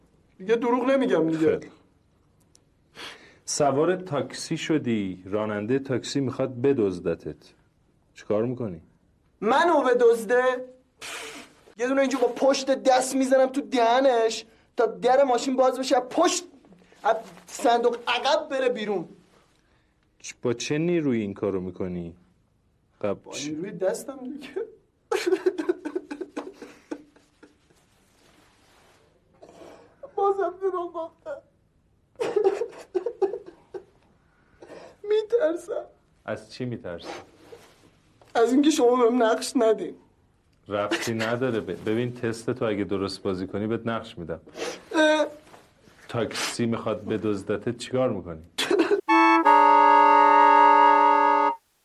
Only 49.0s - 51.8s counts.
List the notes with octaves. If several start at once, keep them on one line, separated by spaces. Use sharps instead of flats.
E4 A5 C#6
D4 G#4 C#5 A#5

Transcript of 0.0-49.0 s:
دیگه دروغ نمیگم دیگه. خیلی. سوار تاکسی شدی؟ راننده تاکسی می‌خواد بدزدتت. چیکار می‌کنی؟ منو به دزده یه دونه اینجا با پشت دست می‌زنم تو دهنش تا در ماشین باز بشه پشت از صندوق عقب بره بیرون. با چه نیروی این کارو می‌کنی؟ قب... روی دستم دیگه. بازم دروغ گفتم. میترسم. از چی میترسی؟ از اینکه شما بهم نقش ندین. ربطی نداره. ببین تست تو اگه درست بازی کنی بهت نقش میدم. تاکسی می‌خواد بدزدتت چیکار می‌کنی؟